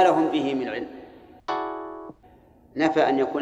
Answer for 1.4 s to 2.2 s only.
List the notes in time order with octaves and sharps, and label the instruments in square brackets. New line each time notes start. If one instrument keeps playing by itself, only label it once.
[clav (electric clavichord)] E4 F#4 G#4 D5 F#5 A5